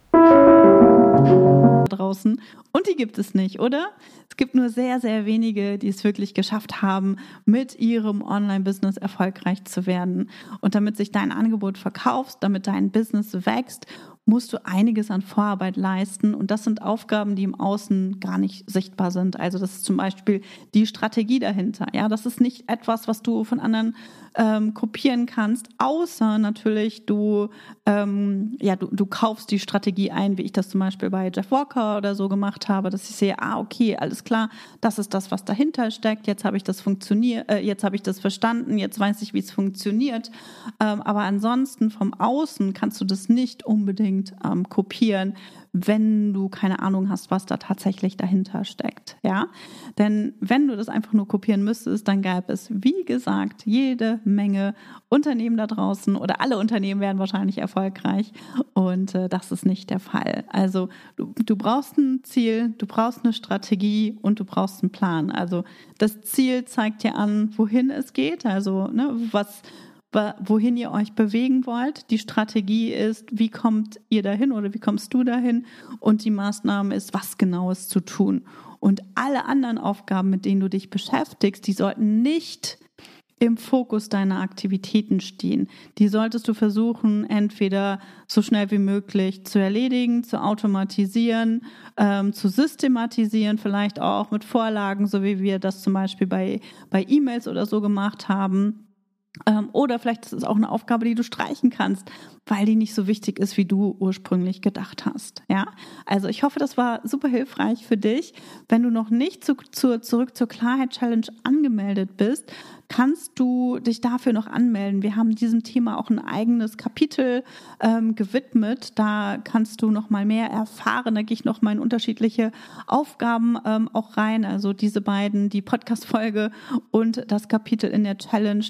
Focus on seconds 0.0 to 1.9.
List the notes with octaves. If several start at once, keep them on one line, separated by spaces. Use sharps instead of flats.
E4
C#4
E4
G3
A#3
A#3
C#3
F#3
C#3
A#3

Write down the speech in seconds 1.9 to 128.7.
draußen und die gibt es nicht, oder? Es gibt nur sehr, sehr wenige, die es wirklich geschafft haben, mit ihrem Online-Business erfolgreich zu werden. Und damit sich dein Angebot verkaufst, damit dein Business wächst musst du einiges an Vorarbeit leisten. Und das sind Aufgaben, die im Außen gar nicht sichtbar sind. Also das ist zum Beispiel die Strategie dahinter. Ja, das ist nicht etwas, was du von anderen ähm, kopieren kannst, außer natürlich du, ähm, ja, du, du kaufst die Strategie ein, wie ich das zum Beispiel bei Jeff Walker oder so gemacht habe, dass ich sehe, ah, okay, alles klar, das ist das, was dahinter steckt. Jetzt habe ich das funktioniert, äh, jetzt habe ich das verstanden, jetzt weiß ich, wie es funktioniert. Ähm, aber ansonsten vom Außen kannst du das nicht unbedingt ähm, kopieren wenn du keine Ahnung hast, was da tatsächlich dahinter steckt. Ja, denn wenn du das einfach nur kopieren müsstest, dann gäbe es, wie gesagt, jede Menge Unternehmen da draußen oder alle Unternehmen wären wahrscheinlich erfolgreich und äh, das ist nicht der Fall. Also du, du brauchst ein Ziel, du brauchst eine Strategie und du brauchst einen Plan. Also das Ziel zeigt dir an, wohin es geht, also ne, was wohin ihr euch bewegen wollt. Die Strategie ist, wie kommt ihr dahin oder wie kommst du dahin? Und die Maßnahme ist, was genaues zu tun. Und alle anderen Aufgaben, mit denen du dich beschäftigst, die sollten nicht im Fokus deiner Aktivitäten stehen. Die solltest du versuchen, entweder so schnell wie möglich zu erledigen, zu automatisieren, ähm, zu systematisieren, vielleicht auch mit Vorlagen, so wie wir das zum Beispiel bei, bei E-Mails oder so gemacht haben oder vielleicht ist es auch eine Aufgabe, die du streichen kannst, weil die nicht so wichtig ist, wie du ursprünglich gedacht hast. Ja, also ich hoffe, das war super hilfreich für dich. Wenn du noch nicht zu, zu, zurück zur Klarheit Challenge angemeldet bist, kannst du dich dafür noch anmelden. Wir haben diesem Thema auch ein eigenes Kapitel ähm, gewidmet. Da kannst du noch mal mehr erfahren. Da gehe ich noch mal in unterschiedliche Aufgaben ähm, auch rein. Also diese beiden, die Podcast-Folge und das Kapitel in der Challenge,